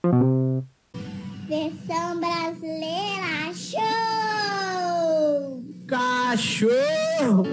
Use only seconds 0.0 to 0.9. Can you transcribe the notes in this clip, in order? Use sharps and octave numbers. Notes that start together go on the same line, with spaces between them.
F3
B2
C3